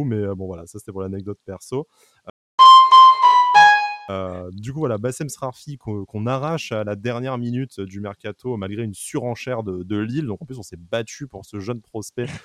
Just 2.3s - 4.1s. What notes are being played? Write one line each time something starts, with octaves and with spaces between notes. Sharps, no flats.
C6
C6
B5
G#5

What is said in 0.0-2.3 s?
Mais bon voilà, ça c'était pour l'anecdote perso.